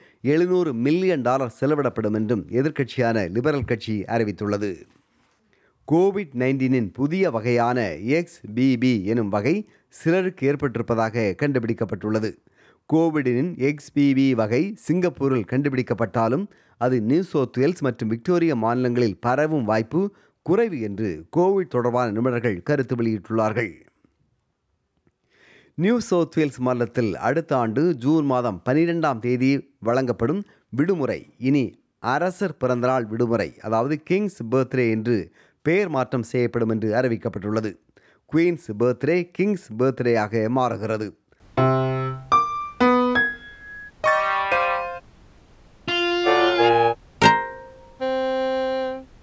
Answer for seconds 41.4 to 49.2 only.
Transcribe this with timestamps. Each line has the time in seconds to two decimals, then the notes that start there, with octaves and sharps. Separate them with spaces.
41.57 C3
42.32 D6
42.80 B3
43.15 G#6
44.04 G3 D#5 C#6 A6
44.52 C5 F5 D#7
45.88 F4
46.26 F#2 A2 D5 F#5
46.59 A#2 G#5
47.22 A#4 C5 A#5
48.01 C4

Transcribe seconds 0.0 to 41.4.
எழுநூறு மில்லியன் டாலர் செலவிடப்படும் என்றும் எதிர்க்கட்சியான லிபரல் கட்சி அறிவித்துள்ளது கோவிட் நைன்டீனின் புதிய வகையான எக்ஸ்பிபி எனும் வகை சிலருக்கு ஏற்பட்டிருப்பதாக கண்டுபிடிக்கப்பட்டுள்ளது கோவிடின் எக்ஸ்பிபி வகை சிங்கப்பூரில் கண்டுபிடிக்கப்பட்டாலும் அது நியூ சவுத் வேல்ஸ் மற்றும் விக்டோரியா மாநிலங்களில் பரவும் வாய்ப்பு குறைவு என்று கோவிட் தொடர்பான நிபுணர்கள் கருத்து வெளியிட்டுள்ளார்கள். நியூ சவுத் வேல்ஸ் மாநிலத்தில் அடுத்த ஆண்டு ஜூன் மாதம் பனிரெண்டாம் தேதி வழங்கப்படும் விடுமுறை. இனி அரசர் பிறந்தநாள் விடுமுறை அதாவது கிங்ஸ் பர்த்டே என்று பெயர் மாற்றம் செய்யப்படும் என்று அறிவிக்கப்பட்டுள்ளது. குயின்ஸ் பர்த்டே கிங்ஸ் பர்த்டேயாக மாறுகிறது.